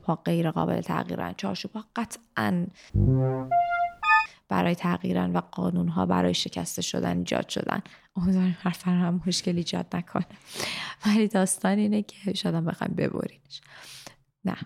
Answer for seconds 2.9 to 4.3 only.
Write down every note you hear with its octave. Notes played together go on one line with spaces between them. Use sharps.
G1
C3
F5
A5 D#6 A6 D#7